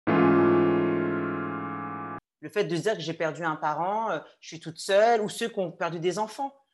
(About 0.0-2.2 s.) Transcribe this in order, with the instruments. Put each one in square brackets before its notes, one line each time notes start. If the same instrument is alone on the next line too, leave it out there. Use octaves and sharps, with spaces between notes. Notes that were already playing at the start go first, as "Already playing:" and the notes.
[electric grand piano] G#2 E3 A3 C#4 F4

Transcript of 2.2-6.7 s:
Le fait de se dire que j'ai perdu un parent, je suis toute seule, ou ceux qui ont perdu des enfants.